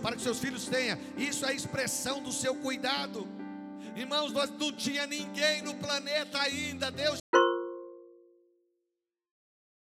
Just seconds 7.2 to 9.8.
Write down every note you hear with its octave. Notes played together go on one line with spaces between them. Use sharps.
F4 A#4 C5 C6 C#6